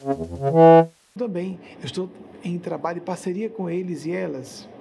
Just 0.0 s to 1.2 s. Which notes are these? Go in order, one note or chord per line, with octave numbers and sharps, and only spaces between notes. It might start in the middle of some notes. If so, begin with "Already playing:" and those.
C#3
E2
F2
C#3
E3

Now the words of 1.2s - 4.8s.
também eu estou em trabalho e parceria com eles e elas,